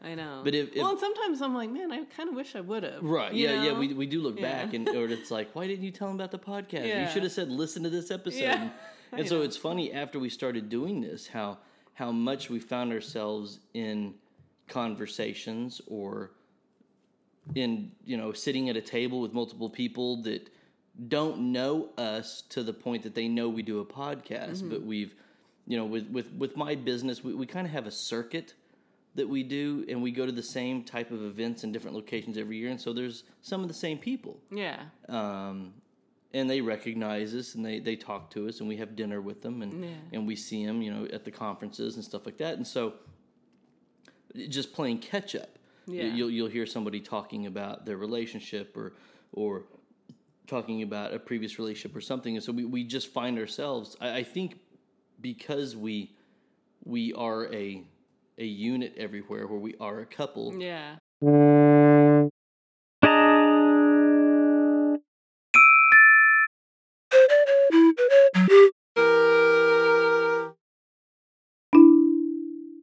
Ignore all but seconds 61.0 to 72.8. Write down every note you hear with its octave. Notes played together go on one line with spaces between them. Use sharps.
D3
D4 G#4 D#5 A5 A#5
E6 D7 D#7
A6
C5
D5
C#5
E4
B4
C#5
F#3
G4
E3 G4 A#4
D4 E4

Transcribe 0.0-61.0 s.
I know. But if, if well, and sometimes I'm like, man, I kind of wish I would have. Right. Yeah. Yeah. We, we do look Yeah. back and or it's like, why didn't you tell them about the podcast? Yeah. You should have said, listen to this episode. Yeah. I And so it's funny after we started doing this, how how much we found ourselves in conversations or in you know sitting at a table with multiple people that don't know us to the point that they know we do a podcast Mm-hmm. but we've you know with with with my business we, we kind of have a circuit that we do and we go to the same type of events in different locations every year and so there's some of the same people Yeah. um, and they recognize us and they, they talk to us and we have dinner with them and Yeah. and we see them you know at the conferences and stuff like that and so just playing catch up Yeah. you'll you'll hear somebody talking about their relationship or or talking about a previous relationship or something and so we, we just find ourselves I, I think because we we are a a unit everywhere where we are a couple Yeah.